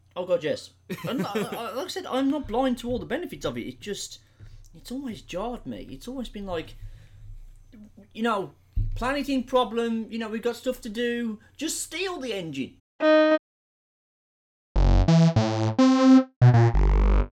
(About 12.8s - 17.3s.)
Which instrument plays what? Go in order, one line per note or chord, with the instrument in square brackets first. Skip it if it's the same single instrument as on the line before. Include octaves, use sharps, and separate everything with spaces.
[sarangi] D#4
[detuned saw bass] F#1
E3
A2
C4
B2
A#2
G1